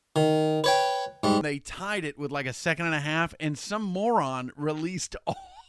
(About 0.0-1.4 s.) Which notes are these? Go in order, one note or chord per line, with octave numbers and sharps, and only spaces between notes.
D#3
B4 C#5 G5
G#2 G3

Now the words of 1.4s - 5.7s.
they tied it with like a second and a half, and some moron released all